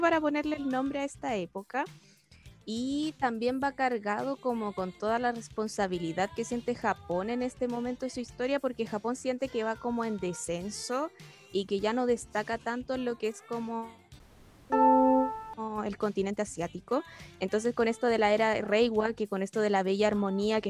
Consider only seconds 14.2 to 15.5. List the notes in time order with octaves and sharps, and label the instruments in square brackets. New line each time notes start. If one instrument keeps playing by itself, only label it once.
[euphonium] C4 [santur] A4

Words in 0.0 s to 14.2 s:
para ponerle el nombre a esta época. Y también va cargado como con toda la responsabilidad que siente Japón en este momento de su historia, porque Japón siente que va como en descenso y que ya no destaca tanto en lo que es como